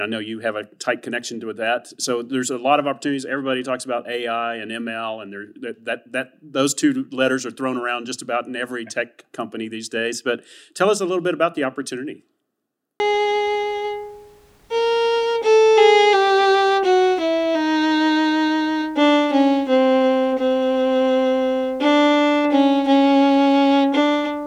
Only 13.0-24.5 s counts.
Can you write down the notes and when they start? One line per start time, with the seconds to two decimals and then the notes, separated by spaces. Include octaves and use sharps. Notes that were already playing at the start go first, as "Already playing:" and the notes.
Already playing: G#4
14.71 A#4
15.43 A4
15.78 G#4
16.13 G4
16.84 F#4
17.20 E4
17.55 D#4
18.97 D4
19.33 C#4
19.68 C4
20.38 C4
21.81 D4
22.52 C#4
22.87 C#4
23.94 D4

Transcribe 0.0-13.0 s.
I know you have a tight connection to that. So there's a lot of opportunities. Everybody talks about AI and ML, and there, that that those two letters are thrown around just about in every tech company these days. But tell us a little bit about the opportunity.